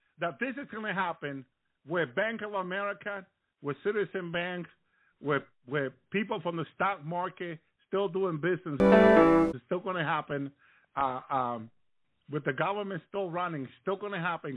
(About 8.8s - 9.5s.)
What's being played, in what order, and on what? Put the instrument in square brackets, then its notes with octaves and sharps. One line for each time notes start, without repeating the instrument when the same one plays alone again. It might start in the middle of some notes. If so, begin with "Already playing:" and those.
Already playing: [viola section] G3 C#4 E4 B4 D5
[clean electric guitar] A3
E3